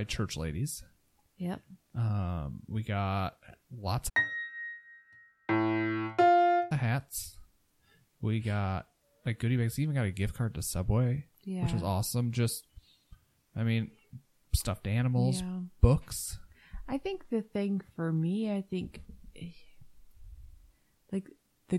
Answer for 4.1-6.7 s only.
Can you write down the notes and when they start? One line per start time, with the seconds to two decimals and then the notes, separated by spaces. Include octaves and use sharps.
4.16 A#6
5.49 A2
6.19 F4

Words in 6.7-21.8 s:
of hats. We got like goodie bags. We even got a gift card to Subway, which was awesome. Just, I mean, stuffed animals, Yeah. books. I think the thing for me, I think, like the